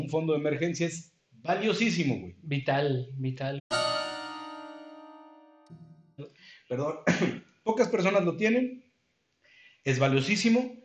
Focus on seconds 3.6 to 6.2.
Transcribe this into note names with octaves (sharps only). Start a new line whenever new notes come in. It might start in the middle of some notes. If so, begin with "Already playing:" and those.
D4 D#4 F5 F#5 A5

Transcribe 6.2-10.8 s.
güey. Perdón, pocas personas lo tienen, es valiosísimo.